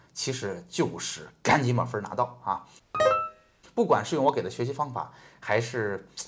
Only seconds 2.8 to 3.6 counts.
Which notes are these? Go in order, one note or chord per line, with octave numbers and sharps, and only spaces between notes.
D#6
D#5
C5
E6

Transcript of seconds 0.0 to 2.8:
其实就是赶紧把分拿到啊！